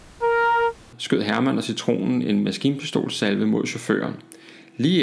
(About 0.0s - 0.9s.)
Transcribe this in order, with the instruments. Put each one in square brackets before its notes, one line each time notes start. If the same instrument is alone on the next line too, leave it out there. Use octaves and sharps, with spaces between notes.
[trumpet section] A#4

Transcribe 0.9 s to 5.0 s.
skød Hermann og citronen en maskinpistolsalve mod chaufføren. Lige